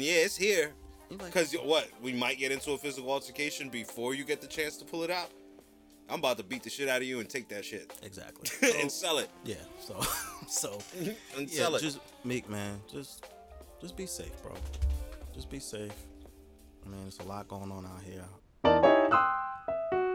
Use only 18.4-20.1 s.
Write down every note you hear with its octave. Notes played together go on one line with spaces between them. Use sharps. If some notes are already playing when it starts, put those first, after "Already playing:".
E2 D#4 A#4 D5 A5 F#7
D#4 E4 G4 C#5 G#5
G5 C6 D#6 E6 F#6
E5
F#4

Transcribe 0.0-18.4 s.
Yeah, it's here. You like- Because what? We might get into a physical altercation before you get the chance to pull it out. I'm about to beat the shit out of you and take that shit Exactly. and sell it Yeah. So so and yeah, sell it. just Meek, man. Just just be safe, bro. Just be safe. I mean, there's a lot going on out here.